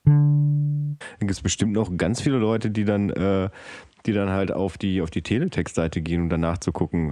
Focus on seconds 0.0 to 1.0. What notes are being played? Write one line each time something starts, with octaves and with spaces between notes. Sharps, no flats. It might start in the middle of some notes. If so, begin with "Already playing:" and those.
D3